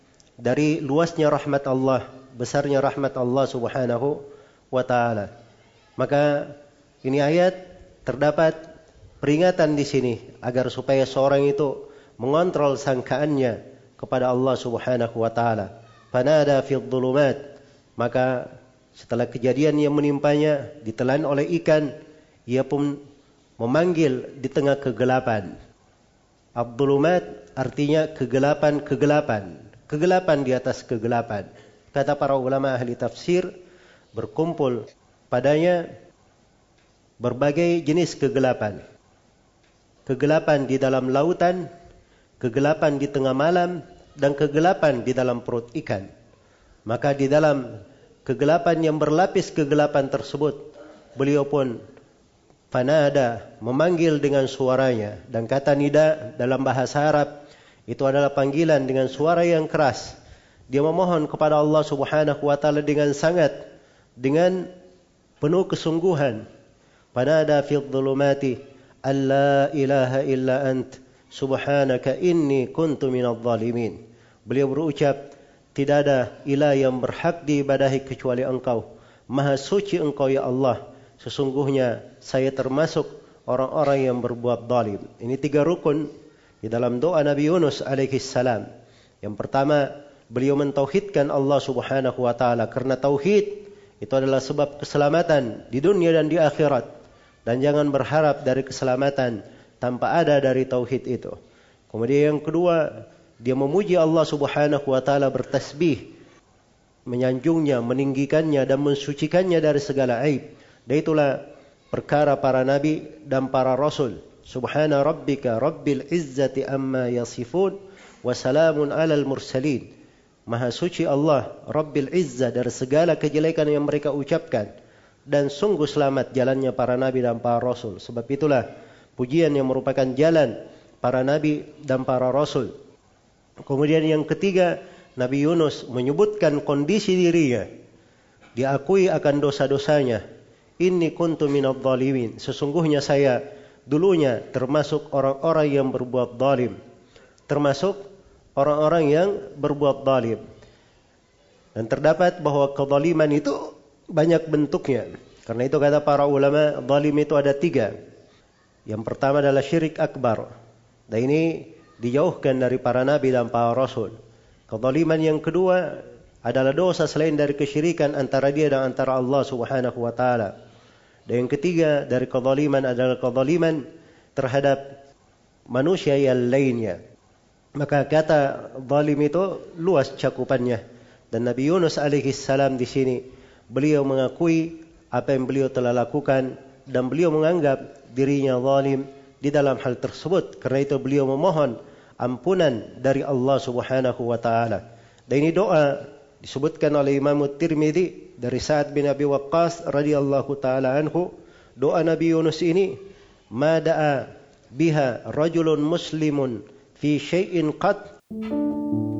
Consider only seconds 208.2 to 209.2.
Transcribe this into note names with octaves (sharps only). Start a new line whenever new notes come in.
A3
D4
D4
A2